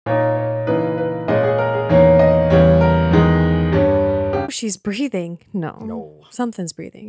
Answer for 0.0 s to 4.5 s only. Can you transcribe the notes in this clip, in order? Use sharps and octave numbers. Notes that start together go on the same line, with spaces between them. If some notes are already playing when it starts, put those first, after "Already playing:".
A#2 A#3 D#4 C#5
C#5
C#3 E3 A#3 D#4 B4
B4
A#2 G#3 C#4 D#5
G#4
A#4
G#4
E2 D#3 A#3 C#4 C#5
D#5
E2 C#3 G3 C#5
A#4
E2 D#3 G#3 D#4
G2 G3 C#4
C#3 G4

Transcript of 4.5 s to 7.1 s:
she's breathing." No, No. something's breathing.